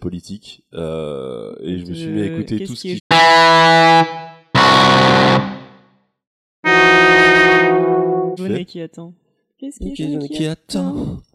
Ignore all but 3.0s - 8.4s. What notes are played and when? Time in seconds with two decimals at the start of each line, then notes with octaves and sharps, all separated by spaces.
3.11 E3
4.55 C2 F#4
6.66 E3 F3 D#4 F#4